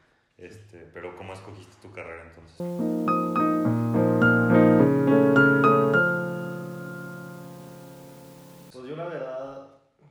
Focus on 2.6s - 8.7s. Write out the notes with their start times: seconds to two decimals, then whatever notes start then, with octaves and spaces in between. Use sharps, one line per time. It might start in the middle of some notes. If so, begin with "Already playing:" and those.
Already playing: F3
2.79 A#3 D#4
3.07 F3 D#6
3.36 A#3 D#4 D#6
3.65 A#2
3.94 F3 A#3 D#4
4.21 A#2 F6
4.50 F3 A#3 D#4
4.79 C#3
5.07 A3 C#4
5.36 C#3 F6
5.64 A3 C#4 D#6
5.93 F3 F6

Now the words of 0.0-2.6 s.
Este, pero ¿cómo escogiste tu carrera entonces?